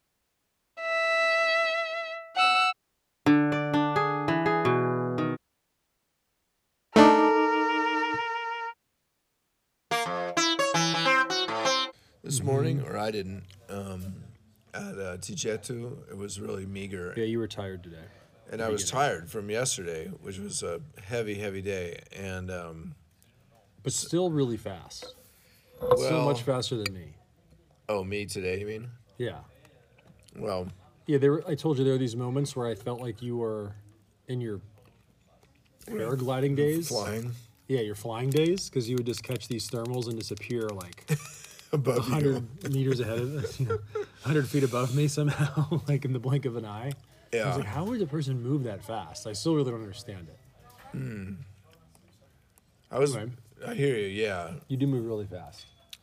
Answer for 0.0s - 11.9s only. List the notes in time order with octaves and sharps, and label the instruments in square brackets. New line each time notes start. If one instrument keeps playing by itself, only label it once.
[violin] E5
F#5 E6
[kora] D3
D5
D4
G#4
E3
G#4
B2
D#3
[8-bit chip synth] A3 D4 [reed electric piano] D#4 D6 [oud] A4 [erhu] A#4
[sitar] A#3
F2
E4
C#5
E3
E3
C4
F#4
A2
C4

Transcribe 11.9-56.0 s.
this Mm-hmm. morning, or I didn't. Um, at uh, Tighjettu, it was really meager, Yeah, you were tired today. And I was tired from yesterday, which was a heavy, heavy day. And um, But still really fast. so well, much faster than me. oh, me today, you mean? Yeah. Well, Yeah, there I told you there were these moments where I felt like you were in your paragliding days. flying Yeah, your flying days, because you would just catch these thermals and disappear like above 100 meters ahead of us, you know, 100 feet above me somehow, like in the blink of an eye. I was Yeah. like, how would a person move that fast? I still really don't understand it. I was. Anyway. I hear you. Yeah, You do move really fast.